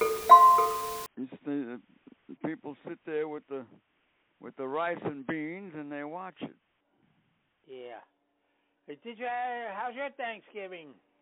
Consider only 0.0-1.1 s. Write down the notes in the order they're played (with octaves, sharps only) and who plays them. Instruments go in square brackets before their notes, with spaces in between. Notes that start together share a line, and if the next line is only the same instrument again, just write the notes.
[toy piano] A4
F5 C6
A4